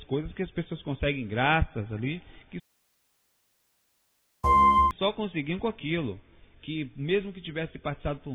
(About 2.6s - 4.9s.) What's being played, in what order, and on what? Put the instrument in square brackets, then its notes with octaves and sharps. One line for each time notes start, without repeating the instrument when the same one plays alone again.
[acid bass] C#2 [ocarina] C6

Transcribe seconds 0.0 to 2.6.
coisas que as pessoas conseguem graças ali, que